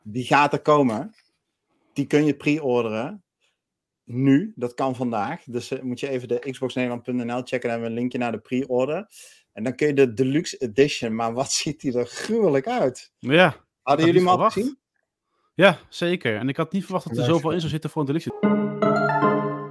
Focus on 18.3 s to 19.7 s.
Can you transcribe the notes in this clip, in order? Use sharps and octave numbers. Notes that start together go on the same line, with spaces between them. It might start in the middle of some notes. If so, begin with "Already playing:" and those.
Already playing: G#4
D3 G#3
D3 G#3 E5
F5
A5
D3 G#3 C5